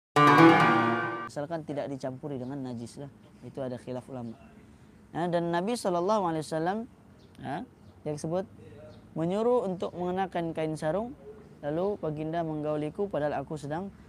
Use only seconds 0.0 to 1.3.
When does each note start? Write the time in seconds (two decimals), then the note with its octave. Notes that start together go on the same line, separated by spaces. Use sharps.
0.16 D3
0.27 B2
0.38 E3
0.49 G2
0.60 A#2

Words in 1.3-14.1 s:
Asalkan tidak dicampuri dengan najis lah. Itu ada khilaf ulama. Uh, dan Nabi SAW uh, yang sebut menyuruh untuk mengenakan kain sarung lalu baginda menggauliku padahal aku sedang